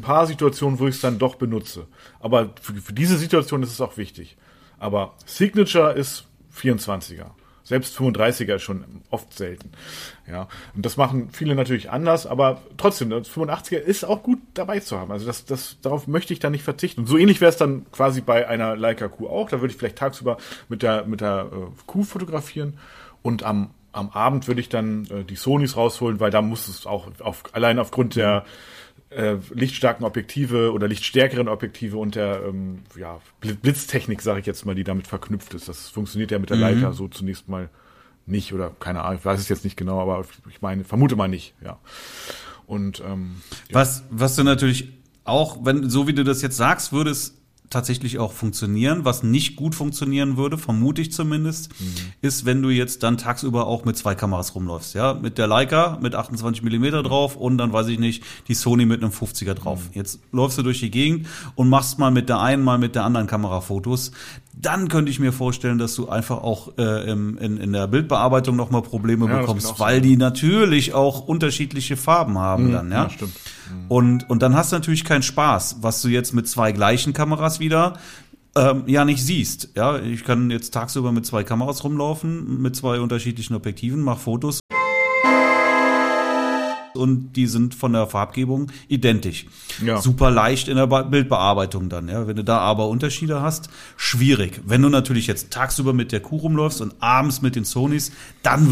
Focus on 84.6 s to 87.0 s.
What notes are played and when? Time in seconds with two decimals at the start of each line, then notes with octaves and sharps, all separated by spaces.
84.71 A4 C5
85.24 C4 E4 G#4 B4 D#5 A5